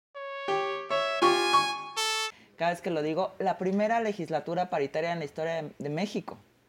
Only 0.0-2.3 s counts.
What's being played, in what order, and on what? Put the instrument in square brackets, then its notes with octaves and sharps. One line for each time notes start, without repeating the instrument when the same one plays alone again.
[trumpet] C#5
[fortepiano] G4
[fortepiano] C#5 [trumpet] E5
[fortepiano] F4 G4 C#6 [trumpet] G#5
[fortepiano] C#6
[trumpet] A4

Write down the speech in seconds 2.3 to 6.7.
cada vez que lo digo, la primera legislatura paritaria en la historia de, México.